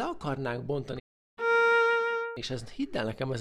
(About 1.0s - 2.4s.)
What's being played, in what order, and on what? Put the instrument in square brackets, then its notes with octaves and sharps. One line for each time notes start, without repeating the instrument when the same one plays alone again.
[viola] A#4